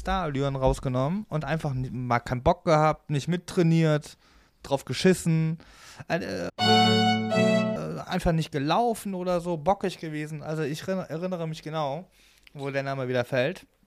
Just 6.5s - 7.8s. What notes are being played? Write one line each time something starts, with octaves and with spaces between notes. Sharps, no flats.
A2 F#3 A3 F#5
B2 F#3 A3 E5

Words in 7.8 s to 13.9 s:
einfach nicht gelaufen oder so, bockig gewesen. Also ich erinner- erinnere mich genau, wo der Name wieder fällt.